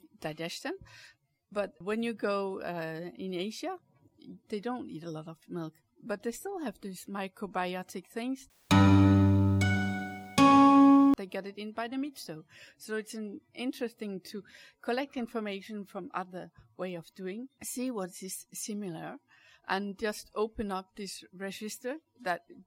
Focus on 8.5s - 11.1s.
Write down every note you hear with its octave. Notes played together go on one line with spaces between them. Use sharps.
G2
F#5
C#4